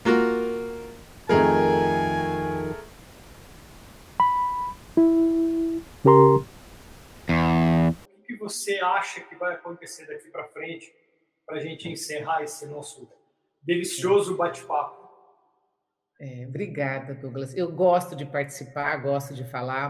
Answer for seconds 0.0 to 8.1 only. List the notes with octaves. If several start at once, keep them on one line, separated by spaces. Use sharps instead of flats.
A#3 F4 F#4 A#4
F2 D#3 A3 G#4 A#4 G#5
B5
E4
C#3 C#4 G4 A#4 A#5 C6
E2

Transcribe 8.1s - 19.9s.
que você acha que vai acontecer daqui para frente para a gente encerrar esse nosso delicioso bate-papo? É, obrigada, Douglas. Eu gosto de participar, gosto de falar.